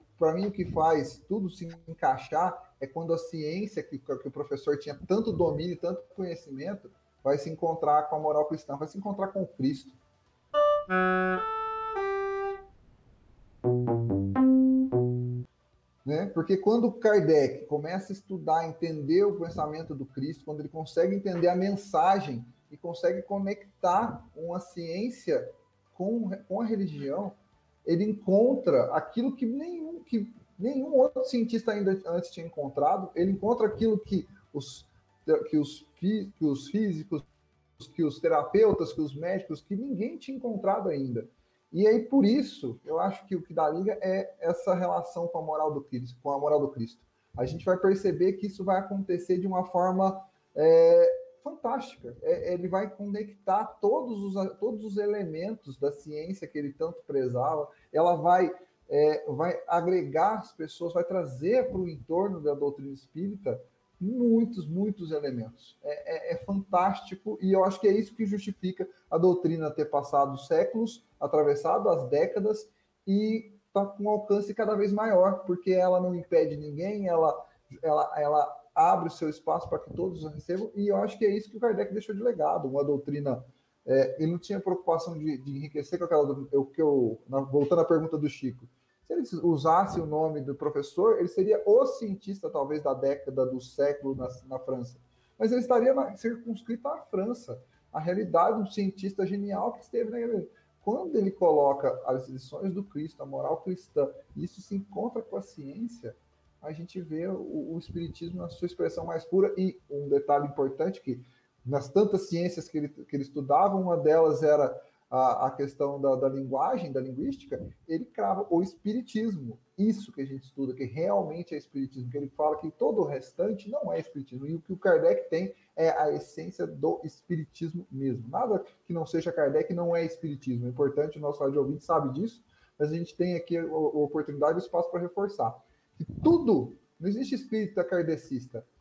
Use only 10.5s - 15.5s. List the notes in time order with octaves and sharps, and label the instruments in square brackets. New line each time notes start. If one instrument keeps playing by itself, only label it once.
[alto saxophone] D5
F#3
A4
G4
[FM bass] B2
A#2
G2
C4
B2